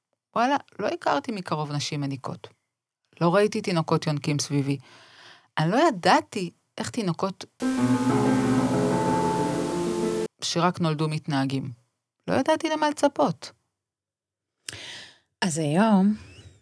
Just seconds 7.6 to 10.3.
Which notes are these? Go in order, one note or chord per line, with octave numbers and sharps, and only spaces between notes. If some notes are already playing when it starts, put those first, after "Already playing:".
C4
B2
B2
C#2
C4
B2
F#1
F#1
F2
F2
F2
D3
F3
F3
A3
A3